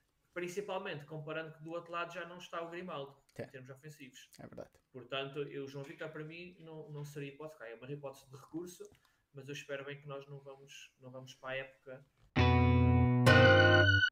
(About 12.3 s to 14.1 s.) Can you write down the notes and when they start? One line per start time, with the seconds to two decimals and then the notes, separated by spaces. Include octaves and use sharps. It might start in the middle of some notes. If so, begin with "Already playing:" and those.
12.37 F2 B2 F#4 B4
13.26 G2 D#3 F3 C4 F#6